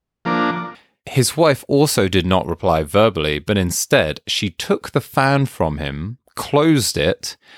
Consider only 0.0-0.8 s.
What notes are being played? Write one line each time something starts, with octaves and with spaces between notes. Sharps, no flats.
F3 A#3 D4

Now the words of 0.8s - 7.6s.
His wife also did not reply verbally, but instead she took the fan from him, closed it,